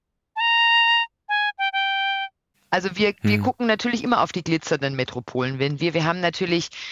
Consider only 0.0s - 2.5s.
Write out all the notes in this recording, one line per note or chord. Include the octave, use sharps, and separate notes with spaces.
A5
A#5
G#5
G5
G5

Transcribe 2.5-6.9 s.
Also wir, wir hm. gucken natürlich immer auf die glitzernden Metropolen. Wenn wir, wir haben natürlich